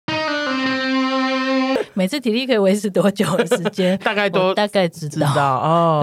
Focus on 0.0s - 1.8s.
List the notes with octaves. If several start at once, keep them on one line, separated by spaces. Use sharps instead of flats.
D#4
D4
C4
C4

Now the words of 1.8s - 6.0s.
每次体力可以维持多久的时间？大概都大概知道，知道哦。